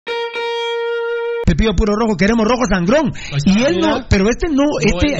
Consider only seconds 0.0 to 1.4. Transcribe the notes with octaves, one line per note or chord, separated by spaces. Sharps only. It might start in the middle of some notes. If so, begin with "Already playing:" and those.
A#4
A#4